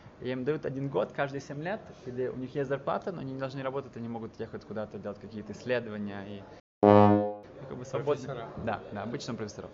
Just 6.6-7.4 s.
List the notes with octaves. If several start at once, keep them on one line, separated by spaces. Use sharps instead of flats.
G#2